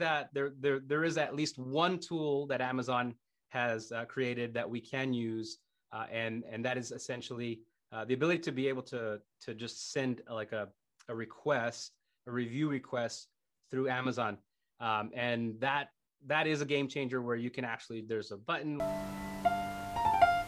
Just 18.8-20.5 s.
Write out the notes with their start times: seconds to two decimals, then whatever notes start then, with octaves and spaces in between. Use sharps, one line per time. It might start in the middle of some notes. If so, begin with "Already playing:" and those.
Already playing: G2 D3 E5
19.45 F5
19.96 A#5
20.05 A5
20.13 G5
20.22 F5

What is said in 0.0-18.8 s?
that there, there, there is at least one tool that Amazon has uh, created that we can use, uh, and and that is essentially uh, the ability to be able to to just send like a, a request, a review request through Amazon. Um, and that that is a game changer where you can actually there's a button